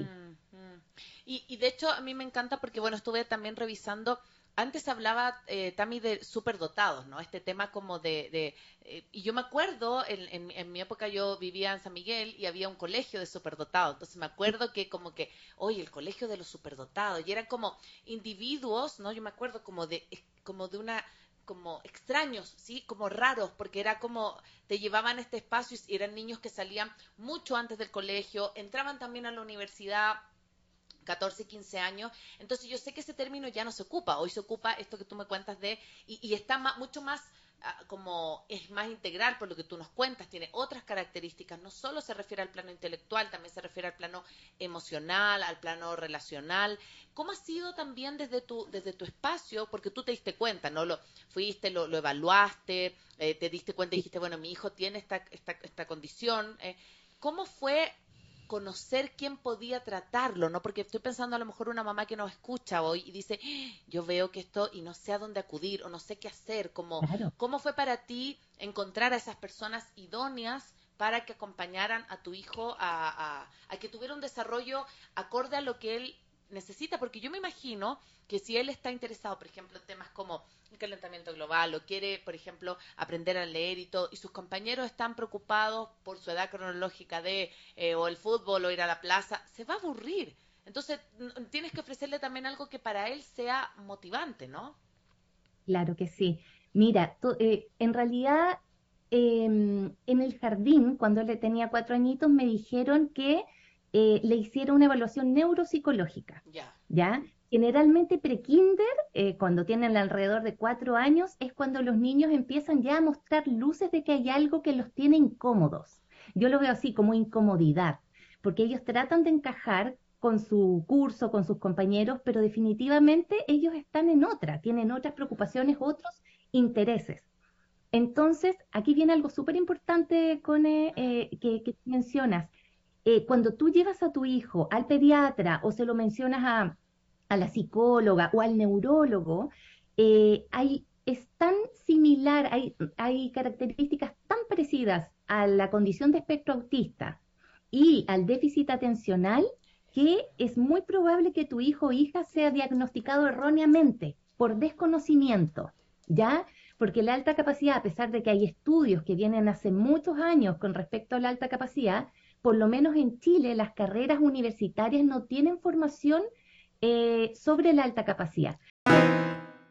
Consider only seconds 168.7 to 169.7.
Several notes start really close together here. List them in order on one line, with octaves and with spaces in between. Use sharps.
B3 E3 D#4 C4